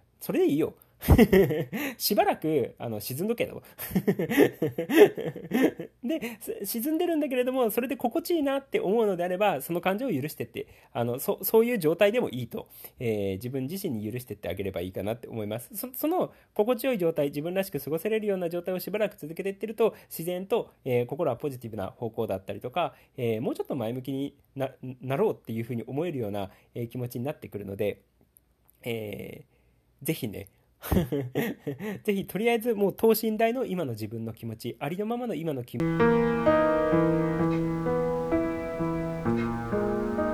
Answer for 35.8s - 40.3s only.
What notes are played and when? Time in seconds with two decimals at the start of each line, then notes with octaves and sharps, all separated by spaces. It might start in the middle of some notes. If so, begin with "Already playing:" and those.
Already playing: E3
36.00 A#3
36.46 D#4
36.92 E3
37.39 E3
37.86 B3
38.32 E4
38.79 E3
39.25 A#2
39.72 G#3
40.18 D#4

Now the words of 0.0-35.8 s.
それでいいよしばらく、あの、沈んどけど。で、沈んでるんだけれども、それで心地いいなって思うのであれば、その感情を許してって、あの、そ、そういう状態でもいいと、えー、自分自身に許してってあげればいいかなって思います。そその、心地よい状態、自分らしく過ごせれるような状態をしばらく続けていってると、自然と、えー、心はポジティブな方向だったりとか、えー、もうちょっと前向きにななろうっていうふうに思えるような、え気持ちになってくるので、えー、ぜひね、ぜひとりあえずもう等身大の今の自分の気持ちありのままの今の